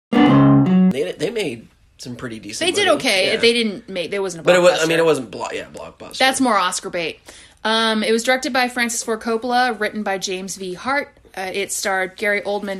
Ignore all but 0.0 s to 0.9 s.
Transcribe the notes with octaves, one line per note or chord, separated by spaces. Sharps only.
A#3 B3 D4
C#2 C#3 C5
F#3